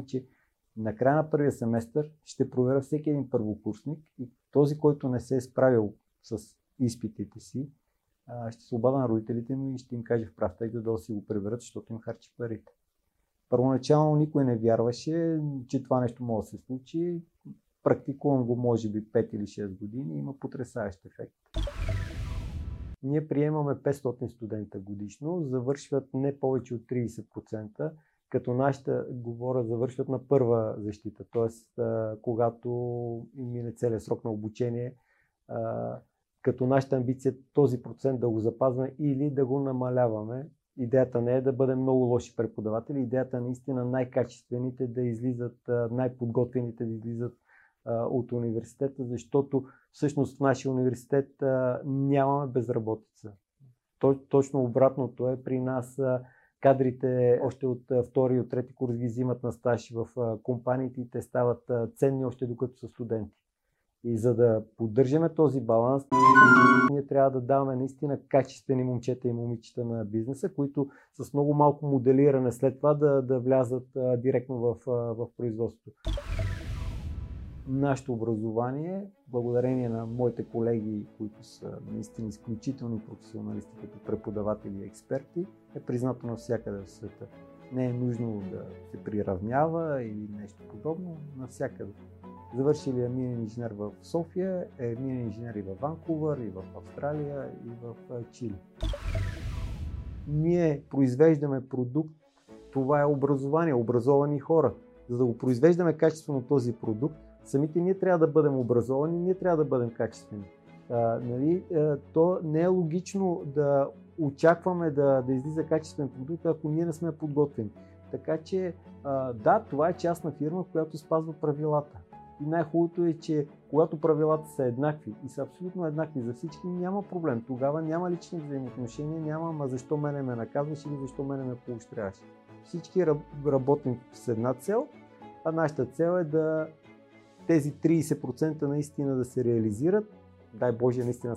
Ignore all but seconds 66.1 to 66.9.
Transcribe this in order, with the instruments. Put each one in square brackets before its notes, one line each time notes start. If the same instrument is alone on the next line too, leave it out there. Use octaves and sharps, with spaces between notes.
[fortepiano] C3 [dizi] B5
[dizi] C6
[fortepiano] C#3
[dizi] F#6
[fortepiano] B2 [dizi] F6
[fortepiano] C3 [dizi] C#6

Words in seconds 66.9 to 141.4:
ние трябва да даваме наистина качествени момчета и момичета на бизнеса, които с много малко моделиране след това да, да влязат а, директно в, а, в производството нашето образование, благодарение на моите колеги, които са наистина изключителни професионалисти като преподаватели и експерти, е признато навсякъде в света. Не е нужно да се приравнява или нещо подобно, навсякъде. Завършили е минен инженер в София, е минен инженер и в Ванкувър, и в Австралия, и в Чили. Ние произвеждаме продукт, това е образование, образовани хора. За да го произвеждаме качествено този продукт, самите ние трябва да бъдем образовани, ние трябва да бъдем качествени. А, нали, а, то не е логично да очакваме да, да излиза качествен продукт, ако ние не сме подготвени. Така че, а, да, това е частна фирма, която спазва правилата. И най-хубавото е, че когато правилата са еднакви и са абсолютно еднакви за всички, няма проблем. Тогава няма лични взаимоотношения, няма ма защо мене ме наказваш или защо мене ме поощряваш. Всички работим с една цел, а нашата цел е да тези 30% наистина да се реализират, дай Боже наистина